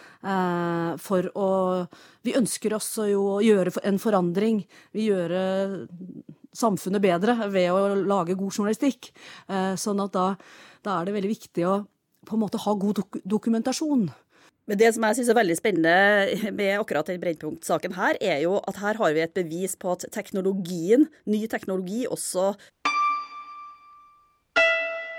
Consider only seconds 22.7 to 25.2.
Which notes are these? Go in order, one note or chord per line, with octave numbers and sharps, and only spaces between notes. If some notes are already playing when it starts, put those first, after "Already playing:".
D6
E5 F6